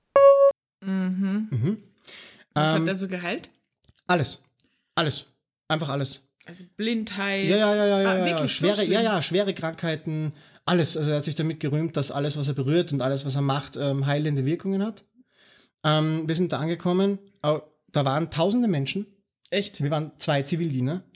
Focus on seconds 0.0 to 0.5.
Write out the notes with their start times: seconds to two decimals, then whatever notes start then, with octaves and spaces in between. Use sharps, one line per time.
0.16 C#5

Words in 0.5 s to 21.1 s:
Mhm. Mhm. Was Ähm, hat er so geheilt? Alles. Alles. Einfach alles. Also Blindheit. Ja, ja, ja, ja, ja, Ah, ja. so Schwere, schlimm? ja, ja, schwere Krankheiten, alles. Also er hat sich damit gerühmt, dass alles, was er berührt und alles, was er macht, ähm, heilende Wirkungen hat. Ähm, wir sind da angekommen. Da waren tausende Menschen. Echt? Wir waren zwei Zivildiener.